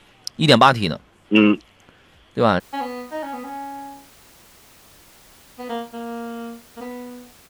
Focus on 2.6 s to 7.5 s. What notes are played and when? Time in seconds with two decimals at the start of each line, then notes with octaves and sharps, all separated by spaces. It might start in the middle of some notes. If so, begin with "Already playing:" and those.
2.73 C#4
2.81 B3
3.11 D#4
3.23 C#4
3.33 B3
3.44 C#4
5.58 B3
5.69 A#3
5.93 A#3
6.77 A#3
6.81 B3